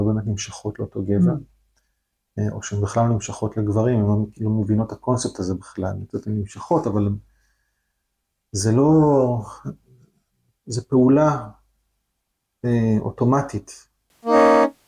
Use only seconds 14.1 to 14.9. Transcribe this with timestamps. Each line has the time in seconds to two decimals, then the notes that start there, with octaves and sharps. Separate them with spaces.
14.25 A#3
14.29 D#4
14.33 C#4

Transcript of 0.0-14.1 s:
באמת נמשכות לאותו גבר. Mm. אה, או שהן בכלל לא נמשכות לגברים, הן לא, לא מבינות את הקונספט הזה בכלל, הן נמשכות, אבל זה לא, זה פעולה אה, אוטומטית.